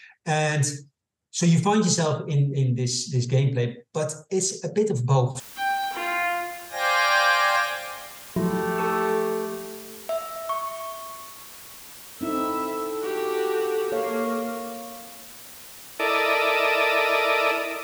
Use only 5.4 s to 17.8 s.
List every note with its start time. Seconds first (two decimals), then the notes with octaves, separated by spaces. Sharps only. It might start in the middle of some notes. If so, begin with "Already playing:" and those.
5.56 G5
5.94 F4
6.71 C5 D5 F5 G5 G#5 A#6
8.36 F3 F#3 A3 E4 G4
8.78 A4 C#6 E6
10.09 E5
10.49 C#6
12.21 C4 D#4 E4 A4 E5
13.02 F#4 G4
13.92 A#3 C#5 F5
15.99 E4 A4 A#4 D5 D#5